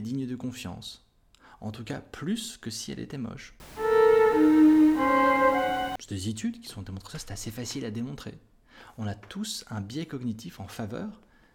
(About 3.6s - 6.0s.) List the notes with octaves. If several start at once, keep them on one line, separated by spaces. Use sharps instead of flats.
A4 A#4
D#4
C#4 C5
F#5